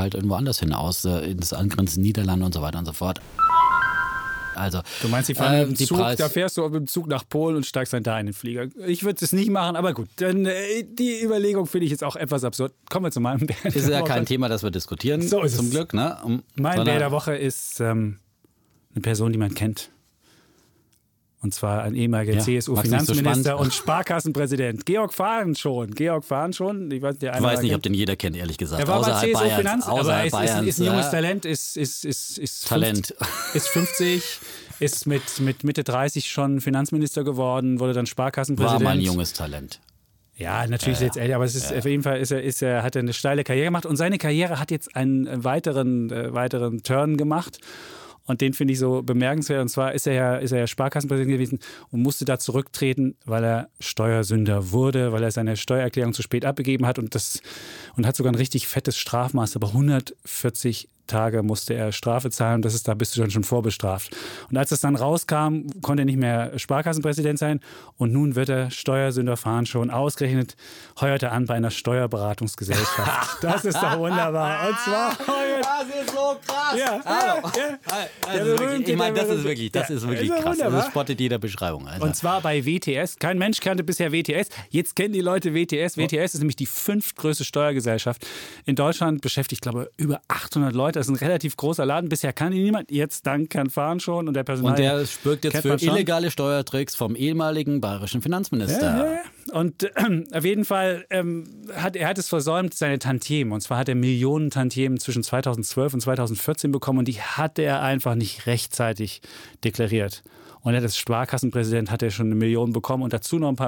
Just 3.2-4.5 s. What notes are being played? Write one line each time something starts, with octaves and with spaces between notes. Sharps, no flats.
E6
B5
C6
F6
G6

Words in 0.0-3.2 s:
halt irgendwo anders hinaus, äh, ins angrenzende Niederlande und so weiter und so fort.